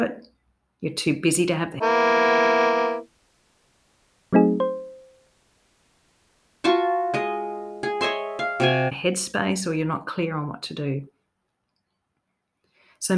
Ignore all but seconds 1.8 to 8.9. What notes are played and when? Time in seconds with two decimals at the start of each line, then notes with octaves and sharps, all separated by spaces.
1.81 A#3 B3 E4
4.33 F#3 A3 C4 D#4 G#4
4.60 C5
6.64 F4 F#4 A5 C#6
7.14 G#3 D#5
7.83 G#4
8.01 C#5 D#5 E5 C6
8.39 F5
8.60 C3 F#4 G#5